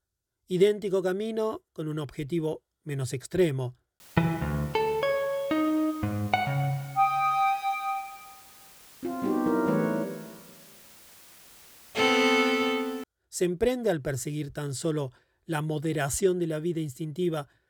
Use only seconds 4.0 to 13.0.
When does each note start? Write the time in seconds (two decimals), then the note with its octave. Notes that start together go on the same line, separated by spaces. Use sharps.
4.17 E3
4.41 D2
4.75 A4
5.03 C#5
5.51 D#4
6.03 G#2
6.34 F#5
6.47 C#3
6.95 G5 D#6
9.03 C4 F4
9.22 G3 B3 D#4 F#4 G4
9.46 F#3 E4 A#4
9.66 E3 G3 A3 B4 C#5
11.95 B3 C4 A4